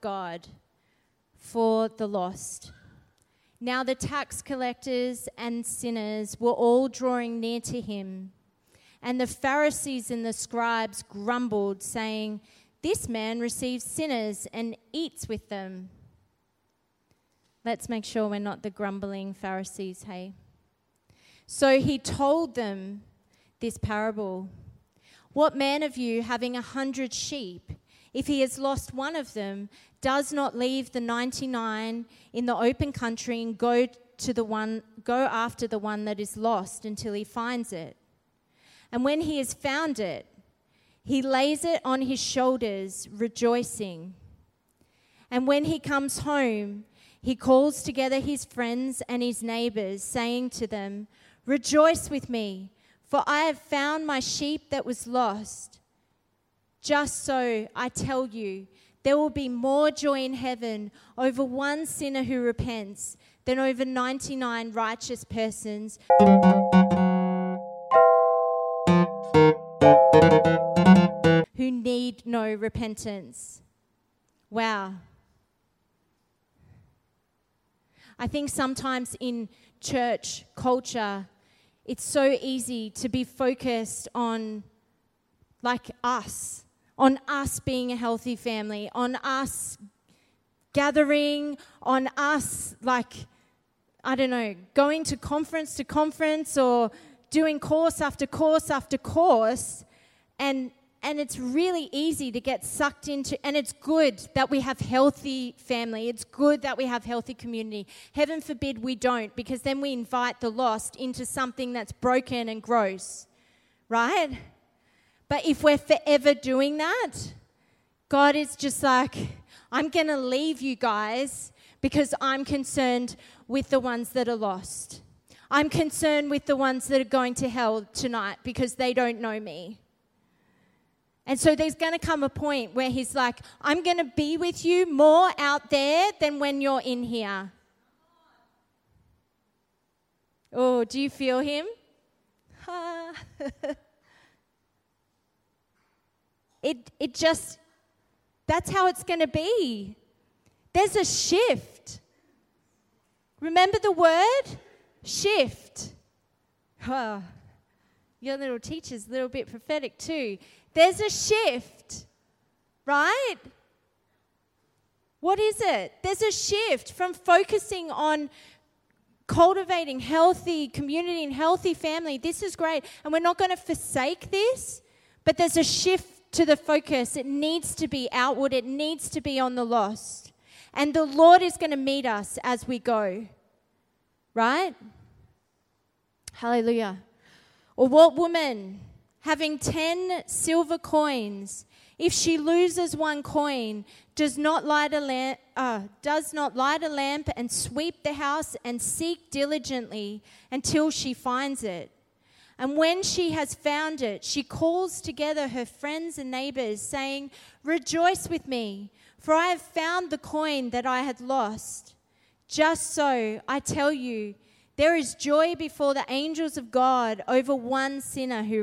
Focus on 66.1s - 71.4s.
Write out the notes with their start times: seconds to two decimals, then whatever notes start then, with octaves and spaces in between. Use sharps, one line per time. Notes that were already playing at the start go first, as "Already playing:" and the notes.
Already playing: C5 F5 G#5
66.19 G#3
66.26 G3
66.43 F#3
66.50 G3
66.72 F#3
66.91 F3
66.96 F#3
67.91 B4 E5 G5 C6
68.87 F3
69.34 D#3
69.81 D3 C5 E5 G#5
70.13 D#3
70.22 E3
70.31 D#3
70.45 E3
70.76 F3
70.86 F#3
70.95 F3
71.24 E3